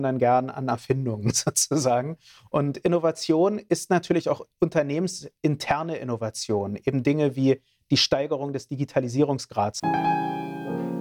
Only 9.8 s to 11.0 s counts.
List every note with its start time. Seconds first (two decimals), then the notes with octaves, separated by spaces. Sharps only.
9.82 C#3 E3 G3 G#5
9.94 G5
10.04 G#5
10.65 C#3 F3 A#3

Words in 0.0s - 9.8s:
dann gern an Erfindungen sozusagen. Und Innovation ist natürlich auch unternehmensinterne Innovation, eben Dinge wie die Steigerung des Digitalisierungsgrads